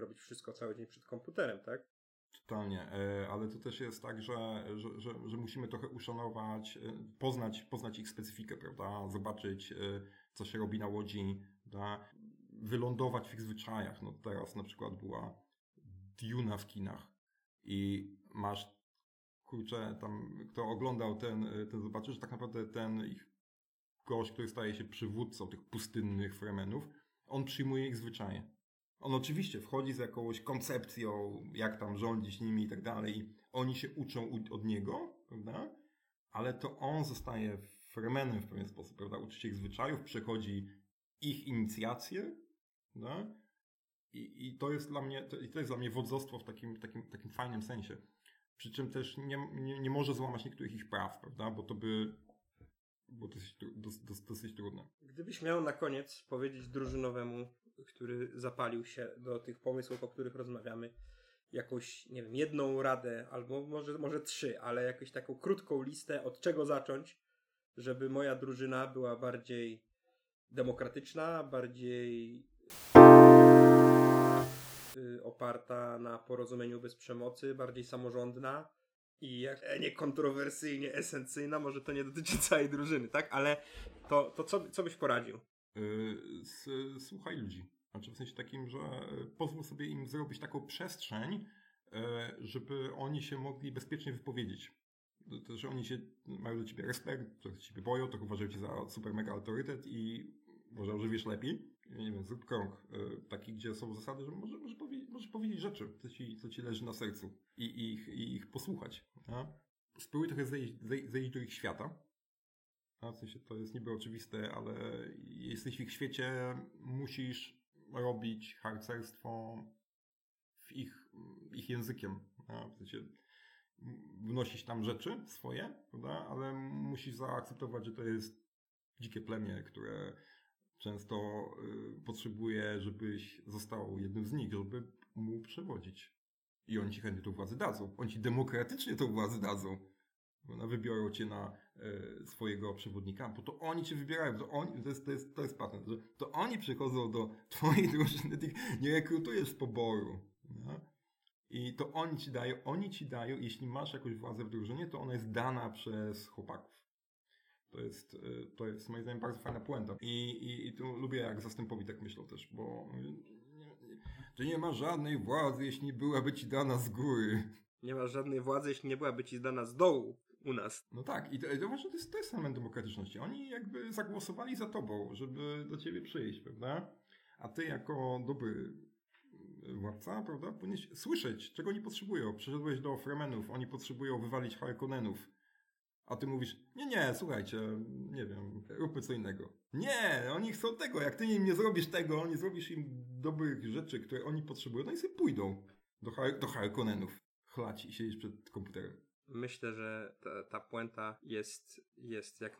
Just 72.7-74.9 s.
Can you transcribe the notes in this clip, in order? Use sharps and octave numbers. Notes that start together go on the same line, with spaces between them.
C3 D#4 F4 G4 A4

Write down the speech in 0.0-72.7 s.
robić wszystko cały dzień przed komputerem, tak? Totalnie, e, ale to też jest tak, że, że, że, że, musimy trochę uszanować, e, poznać, poznać ich specyfikę, prawda? Zobaczyć, e, co się robi na łodzi, prawda? Wylądować w ich zwyczajach. No teraz na przykład była Duna w kinach i masz, kurczę, tam, kto oglądał ten, ten zobaczy, że tak naprawdę ten ich gość, który staje się przywódcą tych pustynnych fremenów, on przyjmuje ich zwyczaje. On oczywiście wchodzi z jakąś koncepcją, jak tam rządzić nimi i tak dalej. Oni się uczą od niego, prawda? Ale to on zostaje fremenem w pewien sposób, prawda? Uczy się ich zwyczajów, przechodzi ich inicjację, prawda? I, I to jest dla mnie, to, i to jest dla mnie wodzostwo w takim, takim, takim fajnym sensie. Przy czym też nie, nie, nie może złamać niektórych ich praw, prawda? Bo to by było dosyć, dosyć, dosyć trudne. Gdybyś miał na koniec powiedzieć drużynowemu który zapalił się do tych pomysłów, o których rozmawiamy, jakąś, nie wiem, jedną radę, albo może, może trzy, ale jakąś taką krótką listę, od czego zacząć, żeby moja drużyna była bardziej demokratyczna, bardziej